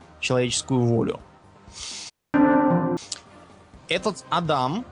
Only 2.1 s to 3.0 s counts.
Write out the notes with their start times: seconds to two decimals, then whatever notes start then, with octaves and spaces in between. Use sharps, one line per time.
2.34 C4 D4
2.52 C4
2.70 F3